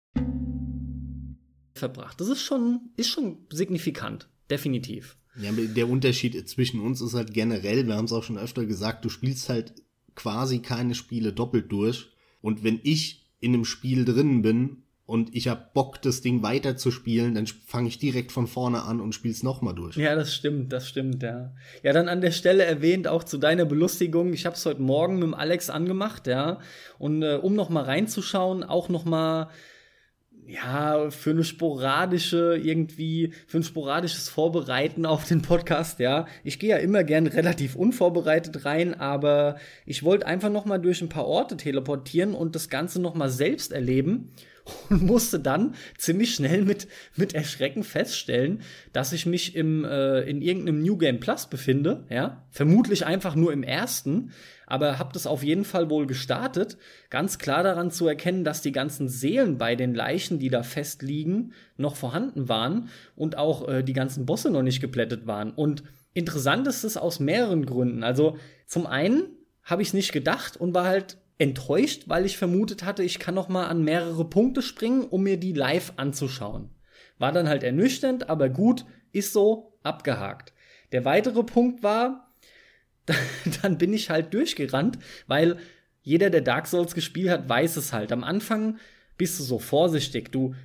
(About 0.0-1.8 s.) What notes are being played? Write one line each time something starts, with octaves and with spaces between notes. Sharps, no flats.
C#2 B3 C4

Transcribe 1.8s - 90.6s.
verbracht. Das ist schon, ist schon signifikant. Definitiv. Ja, der Unterschied zwischen uns ist halt generell, wir haben es auch schon öfter gesagt, du spielst halt quasi keine Spiele doppelt durch. Und wenn ich in einem Spiel drin bin und ich hab Bock, das Ding weiterzuspielen, dann fange ich direkt von vorne an und spiel's nochmal durch. Ja, das stimmt, das stimmt, ja. Ja, dann an der Stelle erwähnt auch zu deiner Belustigung, ich habe es heute Morgen mit dem Alex angemacht, ja, und äh, um noch mal reinzuschauen, auch noch mal ja, für eine sporadische irgendwie, für ein sporadisches Vorbereiten auf den Podcast, ja. Ich gehe ja immer gern relativ unvorbereitet rein, aber ich wollte einfach noch mal durch ein paar Orte teleportieren und das Ganze noch mal selbst erleben und musste dann ziemlich schnell mit, mit Erschrecken feststellen, dass ich mich im, äh, in irgendeinem New Game Plus befinde, ja. Vermutlich einfach nur im ersten, aber hab das auf jeden Fall wohl gestartet. Ganz klar daran zu erkennen, dass die ganzen Seelen bei den Leichen, die da festliegen, noch vorhanden waren und auch äh, die ganzen Bosse noch nicht geplättet waren. Und interessant ist es aus mehreren Gründen. Also zum einen habe ich es nicht gedacht und war halt enttäuscht, weil ich vermutet hatte, ich kann noch mal an mehrere Punkte springen, um mir die live anzuschauen. War dann halt ernüchternd, aber gut, ist so, abgehakt. Der weitere Punkt war, dann bin ich halt durchgerannt, weil jeder, der Dark Souls gespielt hat, weiß es halt. Am Anfang bist du so vorsichtig. Du,